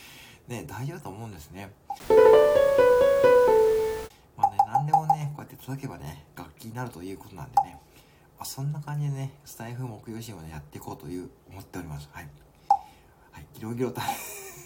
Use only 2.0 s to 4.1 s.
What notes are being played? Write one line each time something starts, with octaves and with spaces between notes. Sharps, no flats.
A4
B4
A4
D5
C#5
B4
C#5
B4
A4